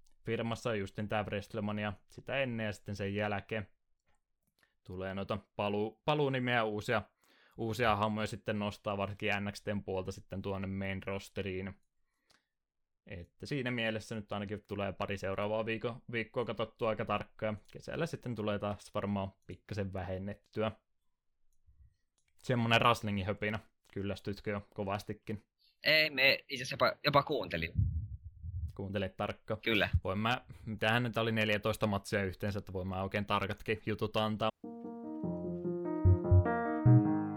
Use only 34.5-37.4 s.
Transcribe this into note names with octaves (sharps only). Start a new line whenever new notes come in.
A#3
A#3
D#4
F2
F3
F3
D#4
F#2 F3
F2
F#2
A#3
D#4
G#2 B2
D#3